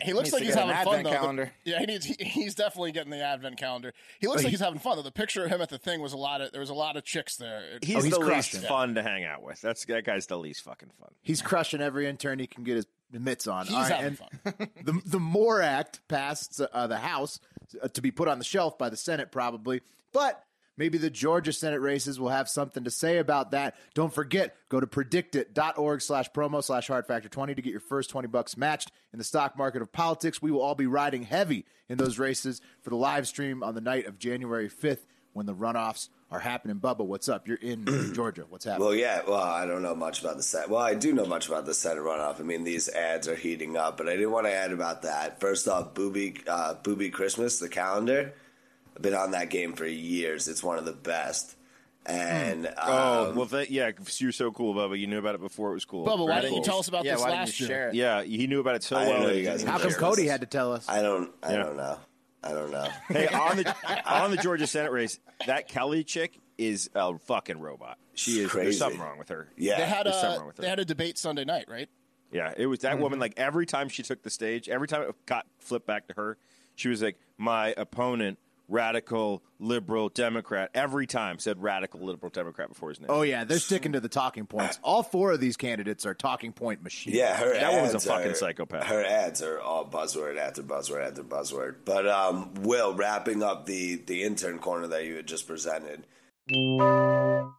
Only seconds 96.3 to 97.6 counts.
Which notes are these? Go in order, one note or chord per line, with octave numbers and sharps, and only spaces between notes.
C3 E7 G7
D5 B5 D#6